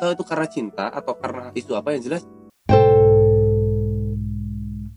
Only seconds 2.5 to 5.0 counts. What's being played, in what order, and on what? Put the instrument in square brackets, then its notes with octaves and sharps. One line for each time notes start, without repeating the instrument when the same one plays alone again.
[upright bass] B1 G#2 [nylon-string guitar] A4 C5 G5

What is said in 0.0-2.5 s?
tahu itu karena cinta atau karena isu apa yang jelas